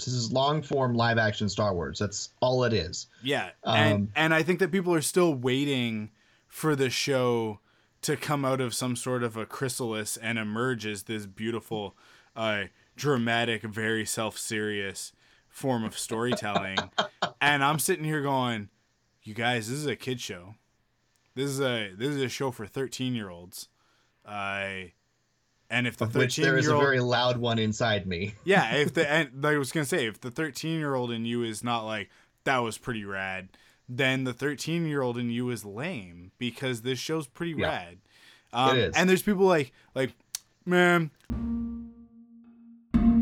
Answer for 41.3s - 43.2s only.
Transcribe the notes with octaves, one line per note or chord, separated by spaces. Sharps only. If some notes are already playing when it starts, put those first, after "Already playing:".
Already playing: A#3
A#3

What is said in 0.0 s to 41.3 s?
This is long form live action Star Wars. That's all it is. Yeah, and Um, and I think that people are still waiting for the show to come out of some sort of a chrysalis and emerge as this beautiful, uh, dramatic, very self-serious form of storytelling. and I'm sitting here going, "You guys, this is a kid show. This is a this is a show for 13 year olds." I. and if the Of which 13 there is a very loud one inside me. yeah, if the and like I was gonna say, if the thirteen year old in you is not like that was pretty rad, then the thirteen year old in you is lame because this show's pretty Yeah. rad. Um, It is. And there's people like like, man,